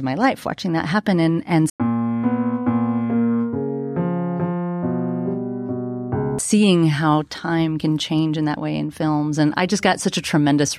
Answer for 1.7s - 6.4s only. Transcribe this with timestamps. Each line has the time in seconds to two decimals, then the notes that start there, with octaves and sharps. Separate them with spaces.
1.80 A#2
2.23 B3
2.66 A#2
3.10 A#3
3.53 C#3
3.96 F3
4.40 F3
4.83 B2
5.25 G3
5.69 B2
6.12 C#2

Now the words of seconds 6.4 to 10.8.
seeing how time can change in that way in films. And I just got such a tremendous